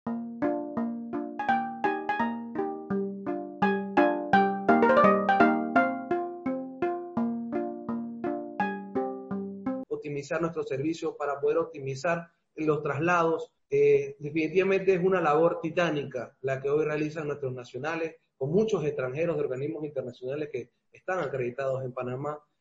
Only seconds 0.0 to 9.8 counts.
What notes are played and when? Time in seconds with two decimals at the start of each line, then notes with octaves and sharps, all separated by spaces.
0.07 A#3
0.42 D4 F4
0.77 A#3
1.13 D4 F4
1.39 G#5
1.49 A#3 G5
1.84 D#4 G4 G#5
2.09 G#5
2.20 A#3 A#5
2.55 D#4 G4
2.90 G3
3.27 D4 F4
3.62 G3 G#5
3.97 D4 F4 G#5
4.33 G3 G5
4.69 A#3 D#4 G4 F5
4.82 A#4
4.89 C5
4.97 D5
5.04 G3 D#5
5.29 G5
5.40 A#3 D#4 G4 F5
5.76 C4 F5
6.11 F4
6.46 C4
6.82 F4
7.17 A#3
7.53 D4 F4
7.89 A#3
8.24 D4 F4
8.60 G3 G#5
8.95 C4 G4
9.31 G3
9.66 C4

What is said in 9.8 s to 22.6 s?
optimizar nuestros servicios, para poder optimizar los traslados. Definitivamente es una labor titánica la que hoy realizan nuestros nacionales, con muchos extranjeros de organismos internacionales que están acreditados en Panamá